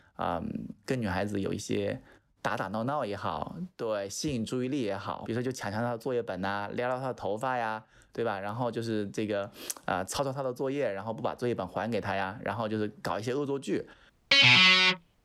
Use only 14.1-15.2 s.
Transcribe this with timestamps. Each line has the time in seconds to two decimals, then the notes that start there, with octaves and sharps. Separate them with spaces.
14.32 C#4
14.44 B2
14.55 F#3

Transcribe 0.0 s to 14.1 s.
嗯，跟女孩子有一些打打闹闹也好，对，吸引注意力也好，比如说就抢抢他的作业本呐，撩撩他的头发呀，对吧？然后就是这个，啊，抄抄他的作业，然后不把作业本还给他呀，然后就是搞一些恶作剧。